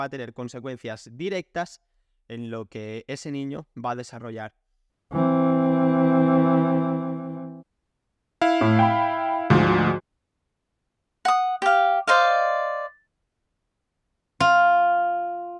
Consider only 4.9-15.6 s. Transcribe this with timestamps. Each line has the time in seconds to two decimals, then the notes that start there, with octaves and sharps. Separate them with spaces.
5.12 E3 C4
8.42 E4 F5
8.61 A2
8.79 G5 B5
9.50 D2 G#2 F3
11.25 F#5 D#6
11.62 G4 F5
12.07 C5 D5 D#5 F5
14.40 F4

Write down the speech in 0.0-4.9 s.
a tener consecuencias directas en lo que ese niño va a desarrollar